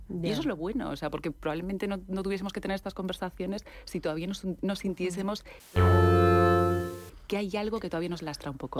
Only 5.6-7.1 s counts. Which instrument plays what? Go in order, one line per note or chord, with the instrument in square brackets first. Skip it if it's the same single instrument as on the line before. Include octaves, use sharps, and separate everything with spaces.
[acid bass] F#2 [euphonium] F3 [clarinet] A4